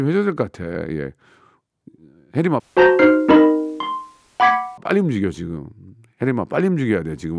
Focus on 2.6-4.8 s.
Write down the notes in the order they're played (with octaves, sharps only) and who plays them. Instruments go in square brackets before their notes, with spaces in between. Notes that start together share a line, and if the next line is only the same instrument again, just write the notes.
[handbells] F#4 C5 A5 A#5 G6 A#6
D#4 C5 F6 C7
C4 D#4 A#4 D#5 B5
C6
F#5 B5 D6 G#6 B6 C#7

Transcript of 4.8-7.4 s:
빨리 움직여 지금. 해리마 빨리 움직여야 돼 지금.